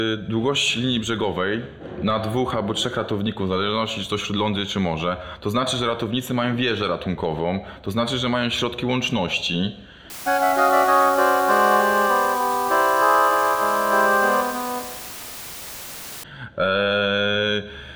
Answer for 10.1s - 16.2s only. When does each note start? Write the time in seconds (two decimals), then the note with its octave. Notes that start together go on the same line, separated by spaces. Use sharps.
10.26 C#4 F#5 G#5
10.41 E5 F#5
10.56 F#4 D#5 F5
10.72 D5 E5
10.87 C#4 C#5 D#5
11.17 F#4 C5 D5
11.48 G#3 C5 D5
11.79 G4
12.09 B3
12.40 G4
12.70 E4 C5 D5
13.01 G#4
13.31 E4
13.61 G#3
13.92 G4
14.22 B3
14.53 B3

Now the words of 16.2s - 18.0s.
E,